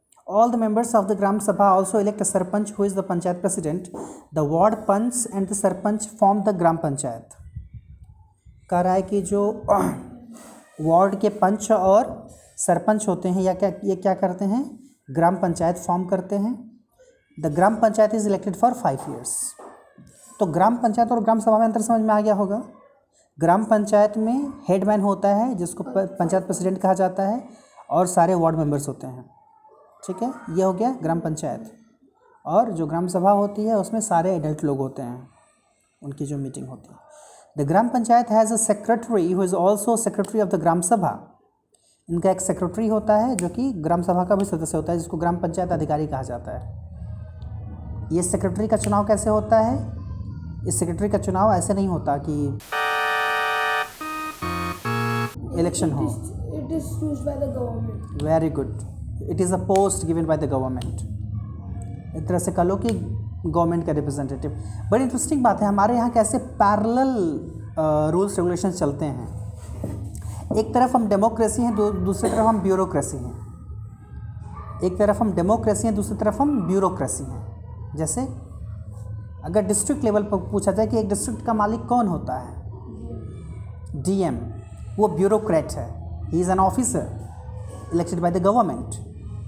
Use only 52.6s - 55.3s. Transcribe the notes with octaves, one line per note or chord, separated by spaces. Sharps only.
A4 D5 D#5 F#5 G5 A#5
D#4
F2 D#4 C#6
A#2 G#4 C#6 E6